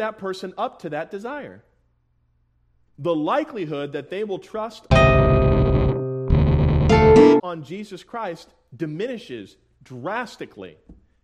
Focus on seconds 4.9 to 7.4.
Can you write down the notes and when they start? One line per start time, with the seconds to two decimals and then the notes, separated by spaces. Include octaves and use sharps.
4.91 D#1 G#1 C#2 C3 D#5
6.30 E1 D2
6.89 A3 A4 F5
7.16 A#3 B3 D4 E4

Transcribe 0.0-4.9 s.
that person up to that desire. The likelihood that they will trust